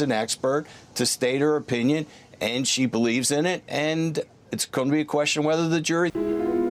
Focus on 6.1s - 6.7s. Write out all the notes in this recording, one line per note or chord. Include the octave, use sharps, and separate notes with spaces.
G#3 E4
B3
F4
B3